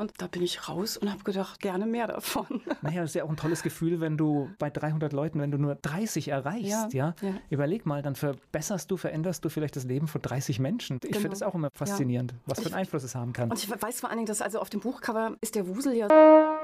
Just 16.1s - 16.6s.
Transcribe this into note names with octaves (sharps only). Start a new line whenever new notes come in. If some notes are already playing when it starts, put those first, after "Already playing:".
Already playing: D#4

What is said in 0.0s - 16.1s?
Und da bin ich raus und habe gedacht, gerne mehr davon. Naja, das ist ja auch ein tolles Gefühl, wenn du bei 300 Leuten, wenn du nur 30 erreichst, ja. ja? ja. Überleg mal, dann verbesserst du, veränderst du vielleicht das Leben von 30 Menschen. Ich genau. finde das auch immer faszinierend, ja. was für einen Einfluss es haben kann. Und ich weiß vor allen Dingen, dass also auf dem Buchcover ist der Wusel ja